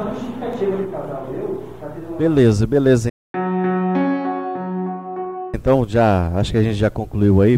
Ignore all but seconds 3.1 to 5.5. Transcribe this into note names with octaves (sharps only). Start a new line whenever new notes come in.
F#3
F#3
C#4
F#4
F#3
F#4
F#4